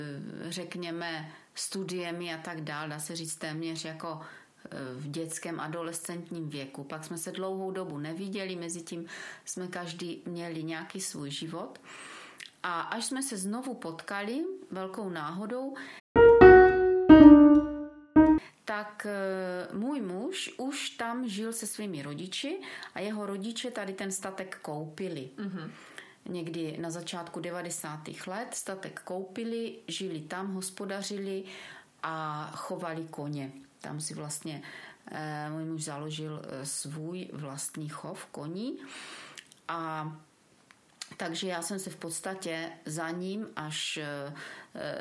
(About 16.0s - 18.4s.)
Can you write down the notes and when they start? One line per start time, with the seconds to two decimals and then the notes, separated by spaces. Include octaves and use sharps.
16.16 A#4
16.41 F#4
17.09 D#4
17.20 D4
18.16 D#4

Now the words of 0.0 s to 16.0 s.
řekněme, studiemi a tak dále, dá se říct téměř jako v dětském adolescentním věku. Pak jsme se dlouhou dobu neviděli, mezi tím jsme každý měli nějaký svůj život. A až jsme se znovu potkali velkou náhodou,